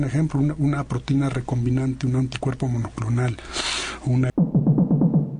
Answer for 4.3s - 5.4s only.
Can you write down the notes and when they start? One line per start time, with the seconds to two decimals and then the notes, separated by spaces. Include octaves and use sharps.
4.38 D#3
4.55 B2
4.67 C#3
4.78 D#3
4.91 C#3
5.01 D#3
5.14 C#3